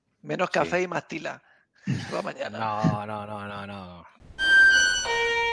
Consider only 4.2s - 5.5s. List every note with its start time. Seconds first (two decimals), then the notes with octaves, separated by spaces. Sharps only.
4.39 G6
4.72 F#6
5.06 A#4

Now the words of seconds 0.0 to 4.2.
Menos café y más tila. Mañana. No, no, no, no, no.